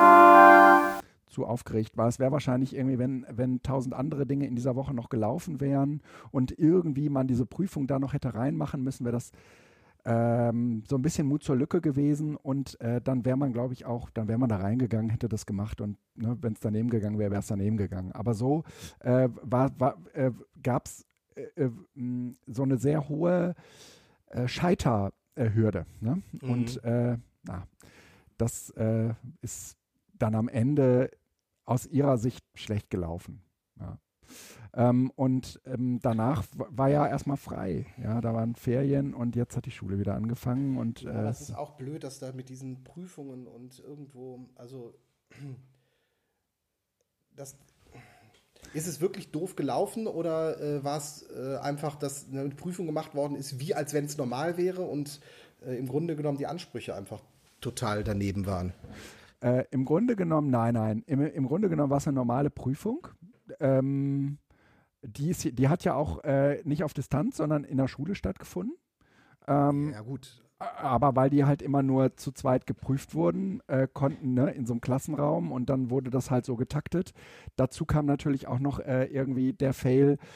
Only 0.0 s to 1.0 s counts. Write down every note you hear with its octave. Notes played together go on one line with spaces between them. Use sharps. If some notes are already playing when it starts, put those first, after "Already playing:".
Already playing: G3 D4 F4
G5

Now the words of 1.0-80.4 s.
zu aufgeregt war. Es wäre wahrscheinlich irgendwie, wenn, wenn tausend andere Dinge in dieser Woche noch gelaufen wären und irgendwie man diese Prüfung da noch hätte reinmachen müssen, wäre das ähm, so ein bisschen Mut zur Lücke gewesen und äh, dann wäre man, glaube ich, auch, dann wäre man da reingegangen, hätte das gemacht und ne, wenn es daneben gegangen wäre, wäre es daneben gegangen. Aber so äh, war, war, äh, gab es äh, äh, so eine sehr hohe äh, Scheiterhürde. Ne? Mhm. Und na, das ist dann am Ende aus ihrer Sicht schlecht gelaufen. Ja. Ähm, und ähm, danach war ja erstmal frei. Ja, da waren Ferien und jetzt hat die Schule wieder angefangen. Und, äh, das ist auch blöd, dass da mit diesen Prüfungen und irgendwo, also das ist es wirklich doof gelaufen oder äh, war es äh, einfach, dass eine Prüfung gemacht worden ist, wie als wenn es normal wäre und äh, im Grunde genommen die Ansprüche einfach total daneben waren? Äh, Im Grunde genommen, nein, nein. Im, im Grunde genommen war es eine normale Prüfung. Ähm, die, ist, die hat ja auch äh, nicht auf Distanz, sondern in der Schule stattgefunden. Ähm, ja, gut. Aber weil die halt immer nur zu zweit geprüft wurden, äh, konnten ne, in so einem Klassenraum und dann wurde das halt so getaktet. Dazu kam natürlich auch noch äh, irgendwie der Fail,